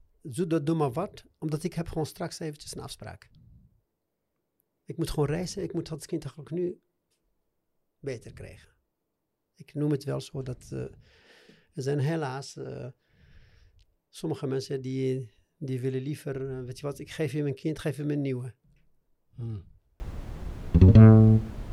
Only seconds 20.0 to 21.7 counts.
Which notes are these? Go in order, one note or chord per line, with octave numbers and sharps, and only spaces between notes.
E2
F#2
A#2
A2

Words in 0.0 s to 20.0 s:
Doe, dat- doe maar wat. Omdat ik heb gewoon straks eventjes een afspraak. Ik moet gewoon reizen. Ik moet dat kind eigenlijk nu beter krijgen. Ik noem het wel zo dat... eh, er zijn helaas sommige mensen die, die willen liever... weet je wat, ik geef je mijn kind, geef hem een nieuwe. Hmm.